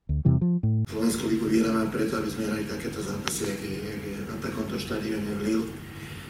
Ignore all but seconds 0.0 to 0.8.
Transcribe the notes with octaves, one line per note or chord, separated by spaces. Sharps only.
D2
E2 C3 E3 G3
F3
A2